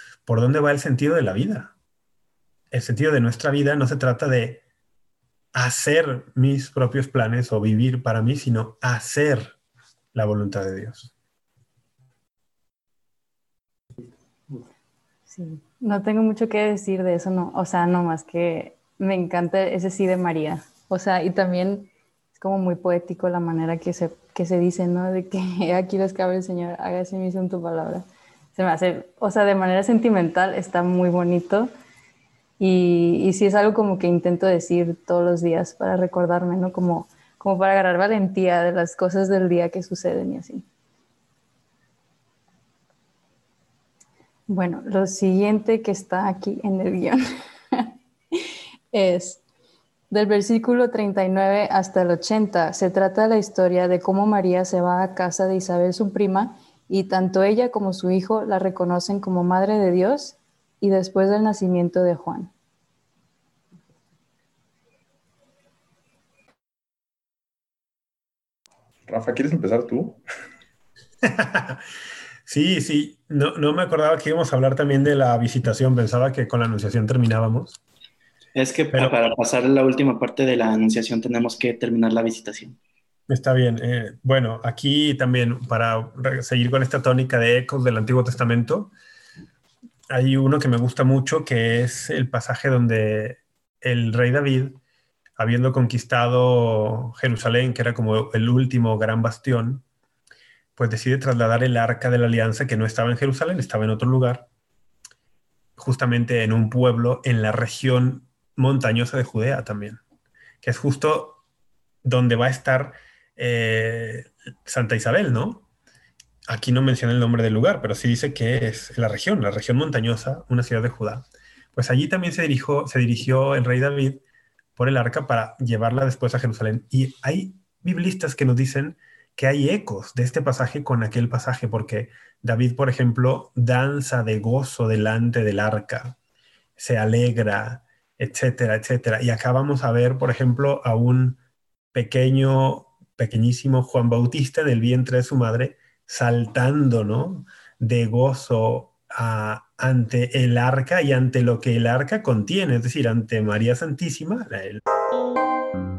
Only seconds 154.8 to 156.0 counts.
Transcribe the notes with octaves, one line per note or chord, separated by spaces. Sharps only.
G#4 A#4 C5 D#5 E5
B3 A4
D#4 C5 G5 C6
F#2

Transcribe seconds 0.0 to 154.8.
por dónde va el sentido de la vida. El sentido de nuestra vida no se trata de hacer mis propios planes o vivir para mí, sino hacer la voluntad de Dios. Sí, no tengo mucho que decir de eso, no, o sea, no más que me encanta ese sí de María, o sea, y también es como muy poético la manera que se, que se dice, ¿no? De que aquí les cabe el Señor, hágase en tu palabra. Se me hace, o sea, de manera sentimental está muy bonito y, y sí es algo como que intento decir todos los días para recordarme, ¿no? Como, como para agarrar valentía de las cosas del día que suceden y así. Bueno, lo siguiente que está aquí en el guion es del versículo 39 hasta el 80. Se trata la historia de cómo María se va a casa de Isabel, su prima, y tanto ella como su hijo la reconocen como Madre de Dios y después del nacimiento de Juan. Rafa, ¿quieres empezar tú? Sí, sí, no, no me acordaba que íbamos a hablar también de la visitación, pensaba que con la anunciación terminábamos. Es que para pasar la última parte de la anunciación tenemos que terminar la visitación. Está bien. Eh, bueno, aquí también para seguir con esta tónica de ecos del Antiguo Testamento, hay uno que me gusta mucho, que es el pasaje donde el rey David, habiendo conquistado Jerusalén, que era como el último gran bastión, pues decide trasladar el arca de la alianza que no estaba en Jerusalén, estaba en otro lugar, justamente en un pueblo en la región montañosa de Judea también, que es justo donde va a estar eh, Santa Isabel, ¿no? Aquí no menciona el nombre del lugar, pero sí dice que es la región, la región montañosa, una ciudad de Judá. Pues allí también se dirigió, se dirigió el rey David por el arca para llevarla después a Jerusalén. Y hay biblistas que nos dicen que hay ecos de este pasaje con aquel pasaje, porque David, por ejemplo, danza de gozo delante del arca, se alegra, etcétera, etcétera. Y acá vamos a ver, por ejemplo, a un pequeño, pequeñísimo Juan Bautista del vientre de su madre, saltando, ¿no? De gozo ante el arca y ante lo que el arca contiene, es decir, ante María Santísima,